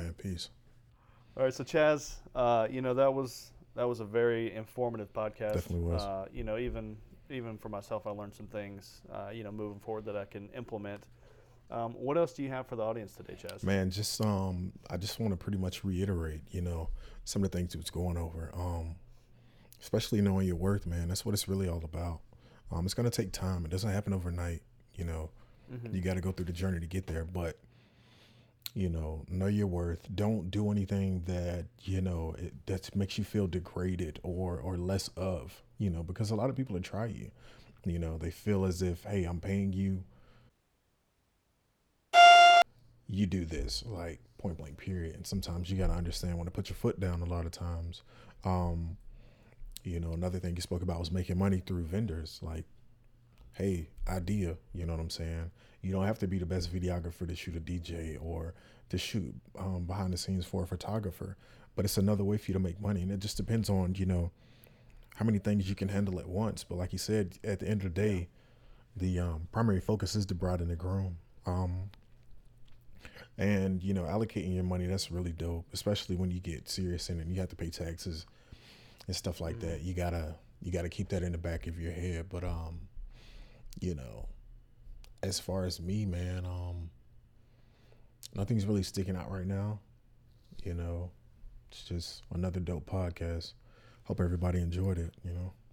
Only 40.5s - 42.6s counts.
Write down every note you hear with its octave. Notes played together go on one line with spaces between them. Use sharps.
F5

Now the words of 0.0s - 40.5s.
man. Peace. All right, so Chaz, uh, you know that was that was a very informative podcast. Definitely was. Uh, you know, even even for myself, I learned some things. Uh, you know, moving forward that I can implement. Um, what else do you have for the audience today, Chaz? Man, just um, I just want to pretty much reiterate, you know, some of the things that's going over. Um, especially knowing your worth, man. That's what it's really all about. Um, it's gonna take time. It doesn't happen overnight. You know, you got to go through the journey to get there. But you know, know your worth. Don't do anything that you know it, that makes you feel degraded or or less of. You know, because a lot of people that try you, you know, they feel as if, hey, I'm paying you